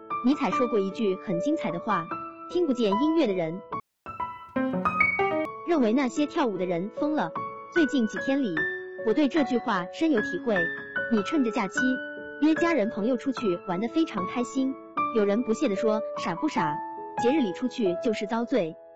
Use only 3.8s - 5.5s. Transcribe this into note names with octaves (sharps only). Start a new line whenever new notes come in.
E6
B5
C4
F#3
D#6
C#7
G4
D#4